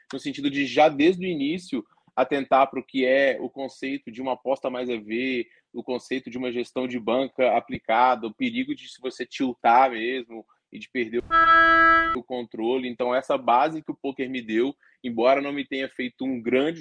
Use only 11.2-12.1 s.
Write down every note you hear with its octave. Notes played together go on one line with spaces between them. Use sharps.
E4
E4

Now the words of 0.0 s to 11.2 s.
no sentido de já desde o início atentar para o que é o conceito de uma aposta mais EV, o conceito de uma gestão de banca aplicada, o perigo de se você tiltar mesmo e de perder